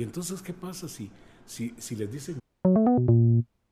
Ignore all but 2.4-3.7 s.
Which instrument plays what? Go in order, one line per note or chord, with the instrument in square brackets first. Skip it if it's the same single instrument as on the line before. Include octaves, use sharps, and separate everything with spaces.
[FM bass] F#3
A3
B3
B2
A#2